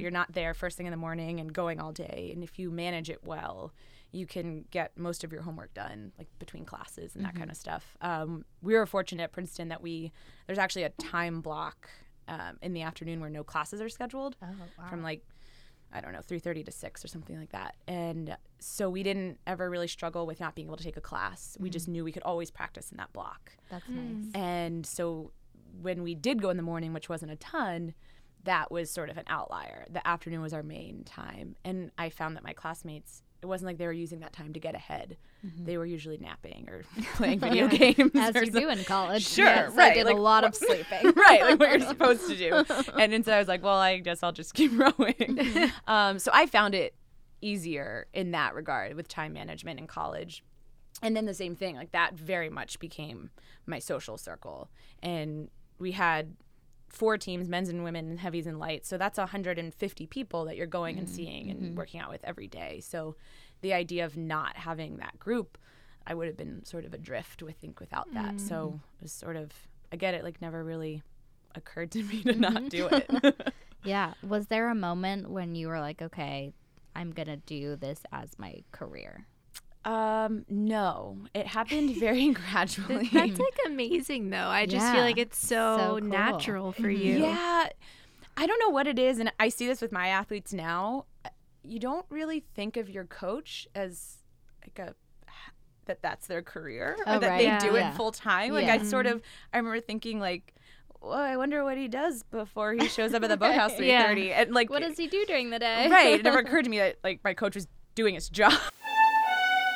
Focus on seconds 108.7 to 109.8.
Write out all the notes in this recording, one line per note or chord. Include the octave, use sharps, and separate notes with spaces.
A5
F#5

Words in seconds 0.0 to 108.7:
You're not there first thing in the morning and going all day, and if you manage it well, you can get most of your homework done like between classes and that kind of stuff. Um, we were fortunate at Princeton that we there's actually a time block um, in the afternoon where no classes are scheduled Oh, wow. from like I don't know, 3:30 to 6 or something like that. And so we didn't ever really struggle with not being able to take a class. We just knew we could always practice in that block. That's nice. And so when we did go in the morning, which wasn't a ton, that was sort of an outlier. The afternoon was our main time. And I found that my classmates, it wasn't like they were using that time to get ahead. They were usually napping or playing video games. As you do in college. Sure, Yes, I right, did like, a lot of sleeping. right, like what you're supposed to do. And so I was like, well, I guess I'll just keep rowing. um, so I found it easier in that regard with time management in college. And then the same thing, like that very much became my social circle. And we had four teams, men's and women, heavies and lights. So that's 150 people that you're going and mm-hmm. seeing and mm-hmm. working out with every day. So the idea of not having that group, I would have been sort of adrift, I think, without that. So mm. it was sort of, I get it, like never really occurred to me to not do mm-hmm. it. Yeah. Was there a moment when you were like, okay, I'm going to do this as my career? Um, no, it happened very gradually. That's like amazing though. I just feel like it's so, So cool. natural for you. Yeah. I don't know what it is. And I see this with my athletes now. You don't really think of your coach as like a that that's their career or Oh, that right. they Yeah. do Yeah. it full time. Like Yeah. I sort of I remember thinking like, well, I wonder what he does before he shows up at the boathouse three Yeah. thirty. And like What does he do during the day? right. It never occurred to me that like my coach was doing its job